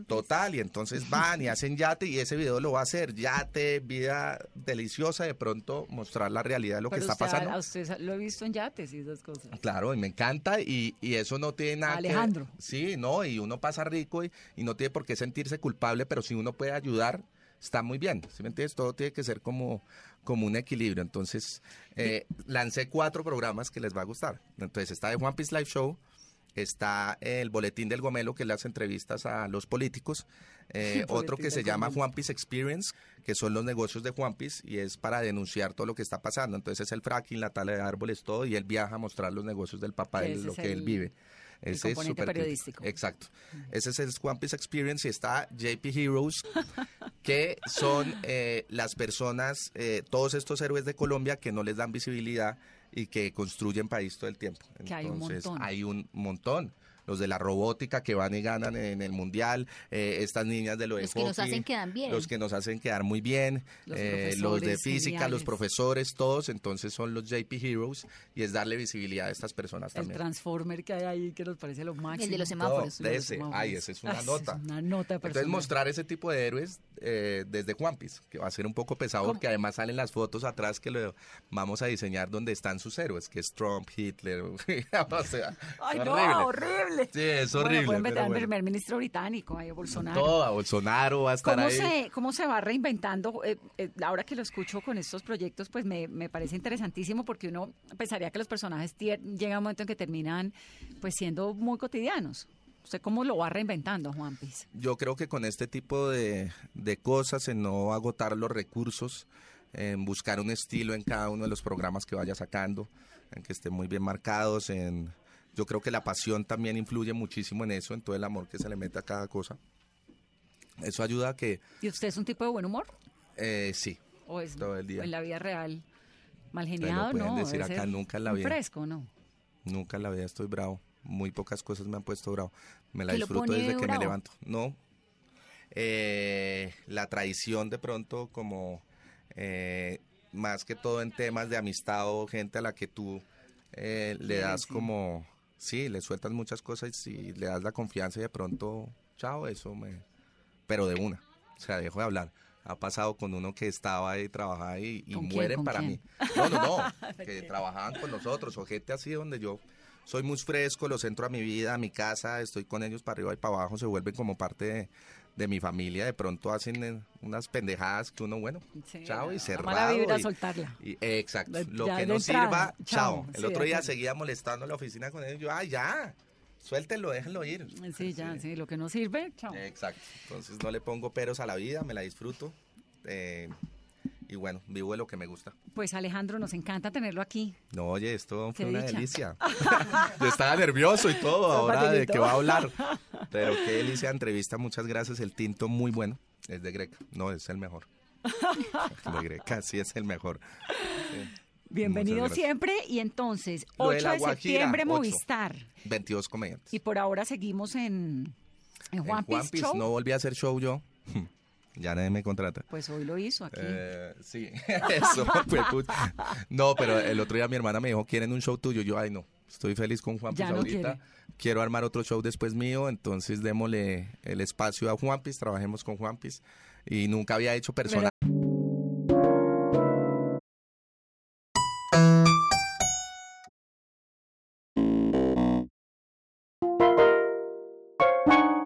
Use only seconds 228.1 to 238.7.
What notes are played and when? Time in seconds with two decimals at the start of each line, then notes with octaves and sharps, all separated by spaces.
228.22 D3 G3 C#4
228.43 C4
229.09 C#4 D4 F4 C#5
229.24 A#4
229.72 C#3 A3 D4 D#4 B4 E5
231.56 B5
231.93 E3
232.26 D6
232.51 G5
232.81 F#5
234.76 A1
235.13 C2
235.35 B1
236.62 F4
236.80 F4 A#4 E5 B5 C6
236.97 G4 A#4 D#5 C6
238.00 C5 C#5 F5 C#6
238.26 D4 D#4 F#5 G#5 C#6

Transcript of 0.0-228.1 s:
Total, y entonces van y hacen yate y ese video lo va a hacer. Yate, vida deliciosa, de pronto mostrar la realidad de lo Pero que está usted- pasando. a usted lo he visto en yates y esas cosas. Claro, y me encanta y, y eso no tiene nada que- Alejandro. Sí, no, y uno pasa rico y, y no tiene por qué sentirse culpable, pero si uno puede ayudar, está muy bien. ¿Sí me entiendes? Todo tiene que ser como, como un equilibrio. Entonces, eh, lancé cuatro programas que les va a gustar. Entonces, está de One Piece Live Show, está el Boletín del Gomelo, que es las entrevistas a los políticos, eh, El otro que se llama. One Piece Experience, que son los negocios de Juan Piece y es para denunciar todo lo que está pasando. Entonces es el fracking, la tala de árboles, todo, y él viaja a mostrar los negocios del papá, ese lo es que él el- vive. el Ese es componente súper crítico. periodístico. Exacto. Ese es el One Piece Experience y está JP Heroes, que son eh, las personas, eh, todos estos héroes de Colombia que no les dan visibilidad y que construyen país todo el tiempo. Que hay un Entonces, montón. hay un montón. Los de la robótica que van y ganan en el mundial, eh, estas niñas de lo de Los que nos hacen quedar bien. los que nos hacen quedar muy bien, Los eh, los de física, geniales. los profesores, todos, entonces son los JP Heroes y es darle visibilidad a estas personas El también. Transformer que hay ahí que nos parece lo máximo. El de los semáforos. No, de ese, ay, ese es una Ah, nota. es una nota Entonces personal. mostrar ese tipo de héroes eh, desde Juan Piece, que va a ser un poco pesado porque además salen las fotos atrás que lo vamos a diseñar donde están sus héroes, que es Trump, Hitler, o sea, Ay, es no, horrible. Horrible. Sí, es Bueno, horrible, pueden meter al bueno. primer ministro británico, ahí, a Bolsonaro. Todo, a Bolsonaro va a estar ¿Cómo ahí. se, ¿Cómo se va reinventando? Eh, eh, ahora que lo escucho con estos proyectos, pues me, me parece interesantísimo porque uno pensaría que los personajes llega un momento en que terminan pues siendo muy cotidianos. ¿Usted cómo lo va reinventando, Juan Piz? Yo creo que con este tipo de, de cosas, en no agotar los recursos, en buscar un estilo en cada uno de los programas que vaya sacando, en que estén muy bien marcados, en yo creo que la pasión también influye muchísimo en eso, en todo el amor que se le mete a cada cosa. Eso ayuda a que, ¿Y usted es un tipo de buen humor? eh, sí, ¿O es Todo el día. en la vida real mal geniado? pueden no, decir acá, nunca en la vida. fresco, ¿no? nunca en la vida estoy bravo. Muy pocas cosas me han puesto bravo. Me la ¿Qué lo disfruto desde que me levanto. No. Eh, la traición de pronto como eh, más que todo en temas de amistad o gente a la que tú eh, le Sí, das sí. como, sí, le sueltas muchas cosas y le das la confianza y de pronto, chao, eso me... Pero de una, o sea, dejo de hablar. Ha pasado con uno que estaba ahí, trabajaba y ¿Con quién, mueren con para quién? mí. No, no, no, que trabajaban con nosotros o gente así donde yo soy muy fresco, los entro a mi vida, a mi casa, estoy con ellos para arriba y para abajo, se vuelven como parte de, de mi familia, de pronto hacen eh, unas pendejadas que uno, bueno, Sí, chao y cerrado. mala vibra, y- soltarla. y- eh, exacto, De- lo que no entrada, sirva, chao. chao. El Sí, otro día seguía molestando la oficina con ellos, yo, ay, ya, suéltenlo, déjenlo ir. Sí, ya, sí, lo que no sirve, chao. Exacto. Entonces no le pongo peros a la vida, me la disfruto. eh, y bueno, vivo de lo que me gusta. Pues Alejandro, nos encanta tenerlo aquí. No, oye, esto fue una dicha. delicia. Yo estaba nervioso y todo ahora de qué va a hablar. Pero qué delicia de entrevista, muchas gracias. El tinto muy bueno. Es de Greca. No, es el mejor. De Greca, sí es el mejor. Sí. Bienvenido siempre. Y entonces, Lo de 8 La de Guajira, septiembre. Movistar. 22 comediantes. Y por ahora seguimos en, en Juan En Show. no volví a hacer show yo. Ya nadie me contrata. Pues hoy lo hizo aquí. Eh, sí, eso fue puta. No, pero el otro día mi hermana me dijo, ¿quieren un show tuyo? Yo, ay, no, estoy feliz con Juan Piz no ahorita. quiere. Quiero armar otro show después mío, entonces démosle el espacio a Juan Piz, trabajemos con Juan Piz. Y nunca había hecho Pero personaje.